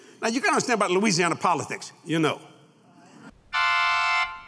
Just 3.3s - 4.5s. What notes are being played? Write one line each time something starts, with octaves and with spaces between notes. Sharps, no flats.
F5 F#5 A5 C6 D6 E6